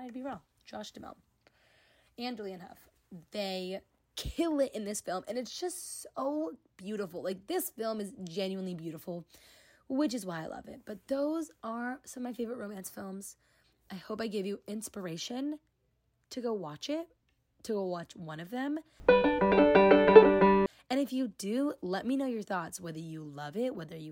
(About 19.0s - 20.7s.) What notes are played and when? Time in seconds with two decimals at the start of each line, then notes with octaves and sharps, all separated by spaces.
19.08 G3 B4
19.24 D4
19.41 G3
19.52 G4
19.58 D4 A4
19.75 G3 G4
19.91 D4 A4
20.08 G3 G4
20.15 A4
20.22 D4 G4
20.41 G3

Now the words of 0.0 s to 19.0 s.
I'd be wrong. Josh Duhamel and Julianne Hough. They kill it in this film, and it's just so beautiful. Like this film is genuinely beautiful, which is why I love it. But those are some of my favorite romance films. I hope I gave you inspiration to go watch it, to go watch one of them.